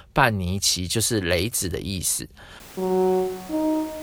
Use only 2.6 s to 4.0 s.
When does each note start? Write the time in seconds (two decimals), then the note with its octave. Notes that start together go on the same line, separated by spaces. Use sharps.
2.78 F#3
3.50 D#4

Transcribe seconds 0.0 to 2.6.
半尼奇，就是雷子的意思。